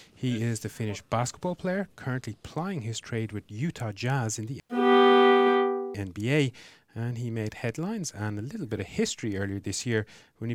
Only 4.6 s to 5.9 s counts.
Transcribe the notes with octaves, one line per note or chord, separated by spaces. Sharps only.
B3 G4